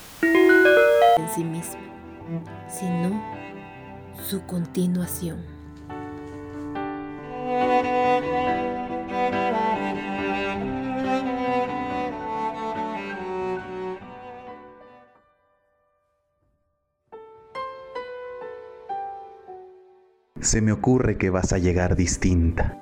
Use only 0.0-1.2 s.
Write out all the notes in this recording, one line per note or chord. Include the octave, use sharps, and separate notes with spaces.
E4
F#4
F#6
D5
A#4
F5